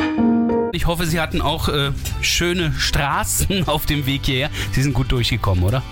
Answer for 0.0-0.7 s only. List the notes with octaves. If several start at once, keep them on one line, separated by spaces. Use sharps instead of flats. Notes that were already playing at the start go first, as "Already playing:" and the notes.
Already playing: D#4
A#3
A#4